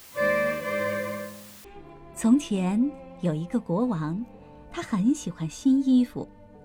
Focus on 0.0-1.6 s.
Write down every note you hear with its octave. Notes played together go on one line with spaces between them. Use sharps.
D#2 D#3 G#3 C5 D5
G#2 E3 G#3 C5 D5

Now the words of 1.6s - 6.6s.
从前有一个国王，他很喜欢新衣服，